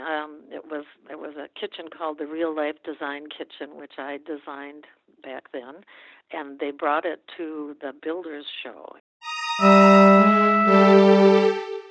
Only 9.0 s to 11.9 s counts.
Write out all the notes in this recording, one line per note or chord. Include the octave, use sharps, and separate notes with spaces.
A#5 D#6
G3 E5
G#3
G3 G4 A4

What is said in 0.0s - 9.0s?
Um, it was there was a kitchen called the Real Life Design Kitchen, which I designed back then, and they brought it to the builders show.